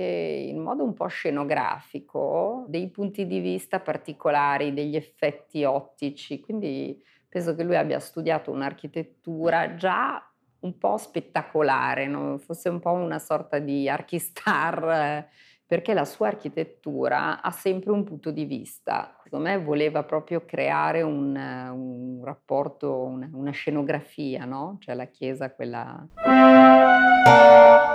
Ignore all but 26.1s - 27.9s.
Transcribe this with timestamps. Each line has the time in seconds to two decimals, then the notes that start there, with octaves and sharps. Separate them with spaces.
26.23 C4 E5
26.84 F#5
27.26 A#3 D4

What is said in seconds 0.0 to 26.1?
in modo un po' scenografico dei punti di vista particolari, degli effetti ottici, quindi penso che lui abbia studiato un'architettura già un po' spettacolare, no? fosse un po' una sorta di archistar perché la sua architettura ha sempre un punto di vista. Secondo me voleva proprio creare un, un rapporto, una, una scenografia, no? Cioè la chiesa, quella